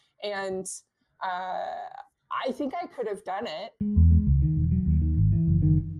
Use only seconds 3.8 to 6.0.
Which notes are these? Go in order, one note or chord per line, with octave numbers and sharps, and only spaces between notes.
G#3
E2
G#3
C#2
D#3
E1
F#3
D#2
D#3
G#1
E3
F#1
D#3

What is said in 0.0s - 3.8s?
And uh, I think I could have done it.